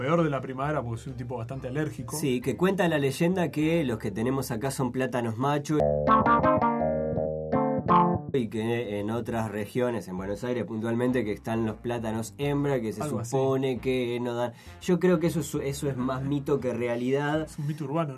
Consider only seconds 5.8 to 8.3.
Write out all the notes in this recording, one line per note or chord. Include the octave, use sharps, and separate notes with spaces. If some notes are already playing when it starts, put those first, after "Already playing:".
Already playing: D2
D3 A3 C4
A#3 D4
D3 C4 D#4
A#3 D4
D#2
D#2
D3 A3 C4
D3 F3 A3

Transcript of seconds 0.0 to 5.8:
peor de la primavera porque soy un tipo bastante alérgico. Sí, que cuenta la leyenda que los que tenemos acá son plátanos macho